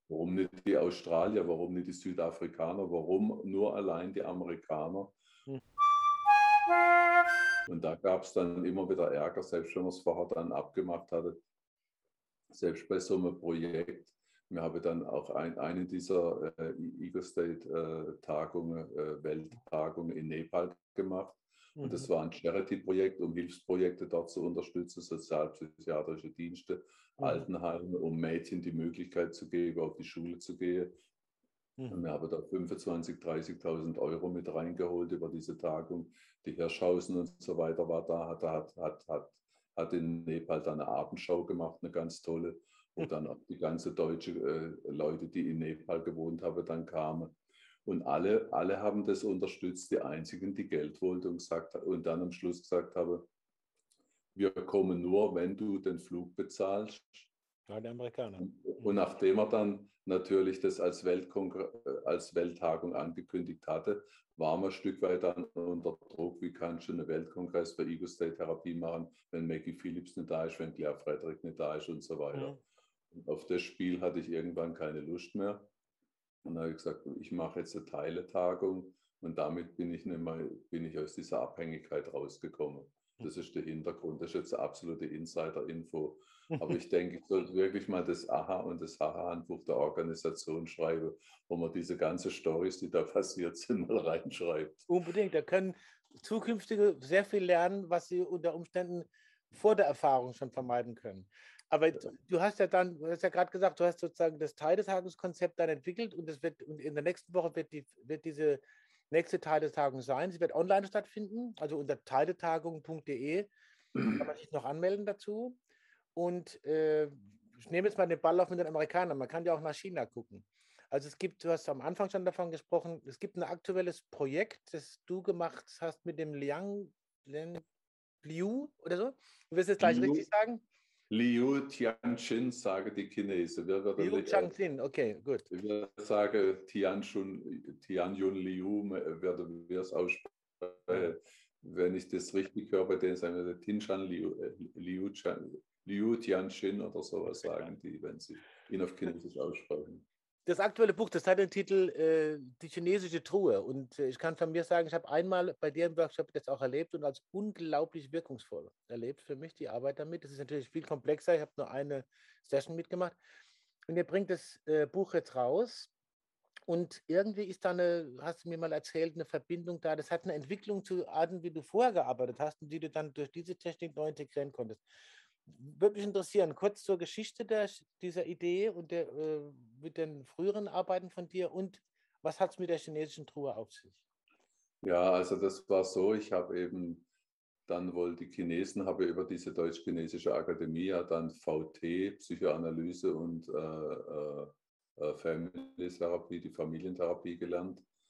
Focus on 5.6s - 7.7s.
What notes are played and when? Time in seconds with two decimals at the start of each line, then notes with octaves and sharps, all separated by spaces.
5.79 D6
6.26 G#5
6.67 F4
7.26 G6